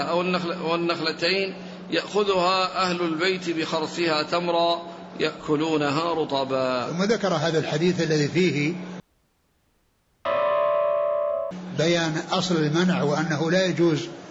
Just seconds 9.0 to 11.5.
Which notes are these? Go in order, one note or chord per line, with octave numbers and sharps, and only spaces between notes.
C#5 D5 E5 B5 C6 D#6